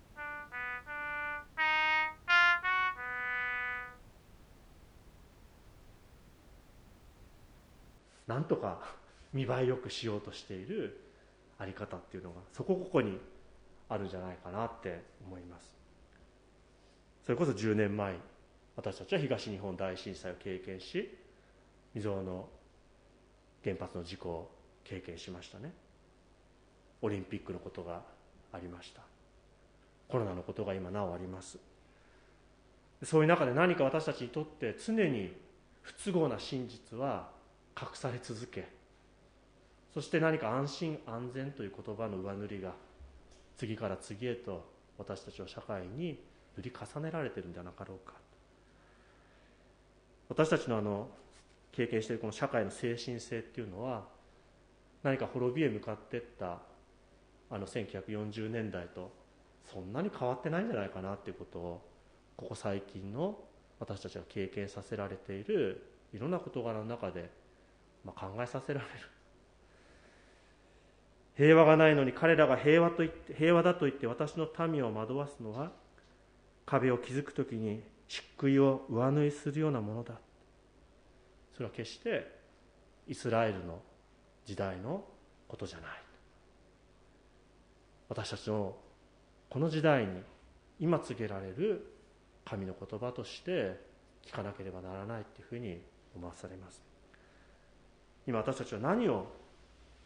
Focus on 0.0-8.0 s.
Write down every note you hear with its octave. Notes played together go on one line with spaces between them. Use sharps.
D4
B3
D4
D#4
F4
F#4
B3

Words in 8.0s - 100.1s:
なんとか見栄えよくしようとしているあり方っていうのがそこここにあるんじゃないかなって思います。それこそ10年前 私たちは東日本大震災を経験し未曾有の原発の事故を経験しましたね。オリンピックのことがありました。コロナのことが今なおあります。そういう中で何か私たちにとって常に不都合な真実は隠され続けそして何か安心安全という言葉の上塗りが次から次へと私たちは社会に塗り重ねられてるんじゃなかろうか。私たちのあの経験しているこの社会の精神性っていうのは何か滅びへ向かっていった あの1940年代と そんなに変わってないんじゃないかなっていうことをここ最近の私たちが経験させられているいろんな事柄の中で、まあ、考えさせられる。平和がないのに彼らが平和と言って平和だと言って私の民を惑わすのは壁を築く時に漆喰を上縫いするようなものだ。それは決してイスラエルの時代のことじゃない。私たちのこの時代に今告げられる神の言葉として聞かなければならないというふうに思わされます。今私たちは何を